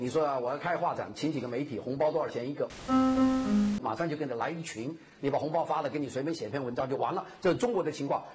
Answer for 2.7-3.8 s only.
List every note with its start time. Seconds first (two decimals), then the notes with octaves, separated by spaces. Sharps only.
2.88 C4
3.16 C4
3.45 G#3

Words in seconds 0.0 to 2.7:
你说啊，我要开画展，请几个媒体，红包多少钱一个？